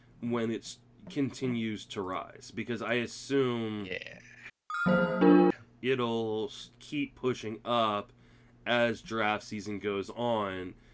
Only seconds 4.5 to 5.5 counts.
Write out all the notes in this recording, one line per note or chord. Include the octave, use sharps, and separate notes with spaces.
D#6 F6
F#3 A#3 C5
D4 F4 A#4